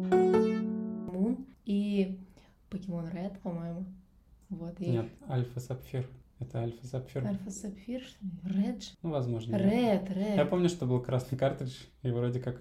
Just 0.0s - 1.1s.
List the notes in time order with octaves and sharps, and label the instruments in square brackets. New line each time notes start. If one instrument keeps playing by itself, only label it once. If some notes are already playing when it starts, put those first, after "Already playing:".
Already playing: [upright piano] F#3
[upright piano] A3 [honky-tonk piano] F#4
[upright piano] A3 [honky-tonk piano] A4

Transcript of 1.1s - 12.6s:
Moon и покемон Red, по-моему. Вот, и... Нет, Альфа Сапфир. Это Альфа Сапфир. Альфа Сапфир, что ли? Red? Ну, возможно. Red, Red. Я помню, что был красный картридж, и вроде как